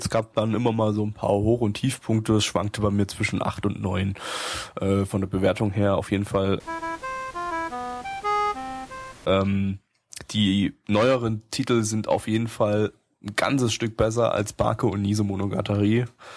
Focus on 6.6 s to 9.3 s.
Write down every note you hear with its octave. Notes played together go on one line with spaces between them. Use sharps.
E4
E4
C5
F4
E4
B3
G5
G#4
C4
C5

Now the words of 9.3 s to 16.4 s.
Ähm, die neueren Titel sind auf jeden Fall ein ganzes Stück besser als Barke und Niese Monogatari.